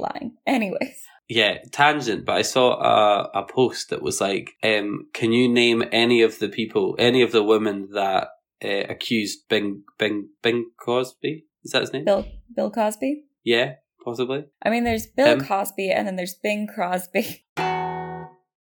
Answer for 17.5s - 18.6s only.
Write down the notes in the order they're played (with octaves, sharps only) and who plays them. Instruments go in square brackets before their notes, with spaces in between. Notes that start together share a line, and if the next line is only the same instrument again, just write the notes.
[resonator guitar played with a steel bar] E2 F#4 A5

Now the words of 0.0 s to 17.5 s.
lying. Anyways, Yeah, tangent, but I saw a, a post that was like, um, can you name any of the people, any of the women that uh, accused Bing, Bing, Bing Crosby? Is that his name? Bill Bill Cosby. Yeah, possibly. I mean, there's Bill Um, Cosby and then there's Bing Crosby.